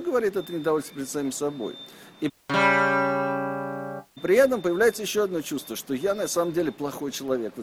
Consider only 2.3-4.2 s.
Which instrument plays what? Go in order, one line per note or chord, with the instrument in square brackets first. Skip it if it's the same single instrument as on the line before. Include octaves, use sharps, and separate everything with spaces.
[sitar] C#3 G3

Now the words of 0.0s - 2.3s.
говорит это недовольство перед самим собой? И